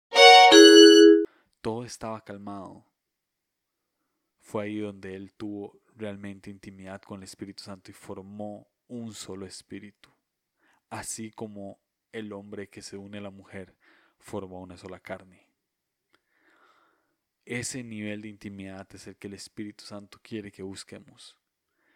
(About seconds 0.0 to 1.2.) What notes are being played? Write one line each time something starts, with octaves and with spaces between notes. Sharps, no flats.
A#4 C#5 F#5
E4 G#4 F#6